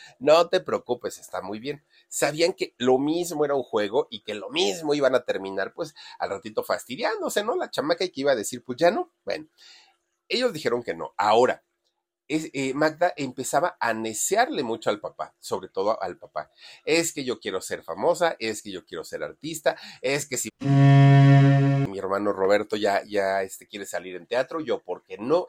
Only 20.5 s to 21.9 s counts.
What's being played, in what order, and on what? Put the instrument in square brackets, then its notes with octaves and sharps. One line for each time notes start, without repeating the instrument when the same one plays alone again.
[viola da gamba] C#3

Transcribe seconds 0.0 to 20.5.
no te preocupes, está muy bien. Sabían que lo mismo era un juego y que lo mismo iban a terminar, pues, al ratito fastidiándose, ¿no? La chamaca que iba a decir, pues ya no. Bueno, ellos dijeron que no. Ahora, eh, Magda empezaba a necearle mucho al papá, sobre todo al papá. Es que yo quiero ser famosa, es que yo quiero ser artista, es que si